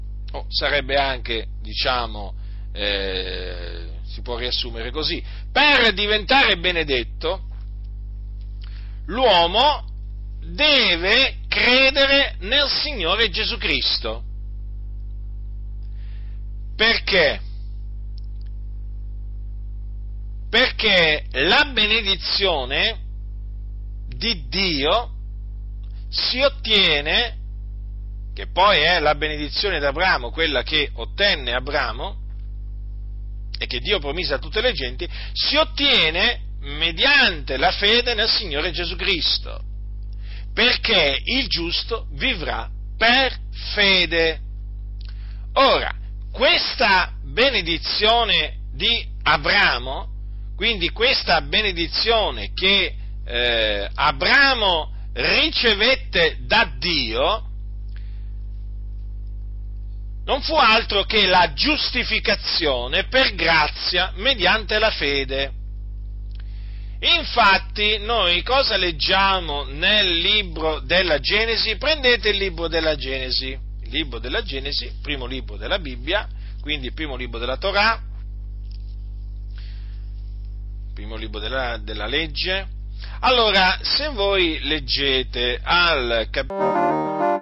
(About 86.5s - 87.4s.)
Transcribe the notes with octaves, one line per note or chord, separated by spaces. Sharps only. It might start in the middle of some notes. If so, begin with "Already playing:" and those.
Already playing: G3
D#2 D#4
D#2 D4 F4
D#3 D#4
G3
D4 F4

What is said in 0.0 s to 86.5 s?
oh, sarebbe anche, diciamo, eh, si può riassumere così, per diventare benedetto, l'uomo deve credere nel Signore Gesù Cristo. Perché? Perché la benedizione di Dio si ottiene che poi è la benedizione d'Abramo, quella che ottenne Abramo e che Dio promise a tutte le genti, si ottiene mediante la fede nel Signore Gesù Cristo, perché il giusto vivrà per fede. Ora, questa benedizione di Abramo, quindi questa benedizione che eh, Abramo ricevette da Dio, non fu altro che la giustificazione per grazia mediante la fede. Infatti, noi cosa leggiamo nel libro della Genesi? Prendete il libro della Genesi, libro della Genesi, primo libro della Bibbia, quindi primo libro della Torah, primo libro della, della legge. Allora, se voi leggete, al,